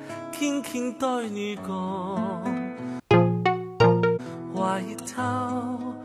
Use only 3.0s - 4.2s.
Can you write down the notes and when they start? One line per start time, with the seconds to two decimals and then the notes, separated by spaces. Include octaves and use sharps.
3.11 A#2 F3 G#4 G#5
3.46 F#4 F#5
3.80 A#2 A#4 A#5
3.84 F3
4.03 A#4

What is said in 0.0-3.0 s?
轻轻对你讲。